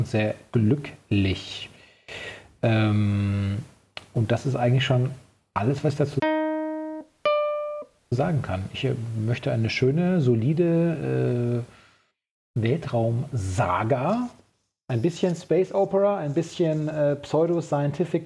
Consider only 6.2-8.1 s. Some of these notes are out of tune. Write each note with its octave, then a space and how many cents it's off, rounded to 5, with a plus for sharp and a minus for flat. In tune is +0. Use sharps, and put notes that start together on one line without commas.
D#4 +5
D5 +20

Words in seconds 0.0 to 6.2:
und sehr glücklich. Ähm, und das ist eigentlich schon alles, was ich dazu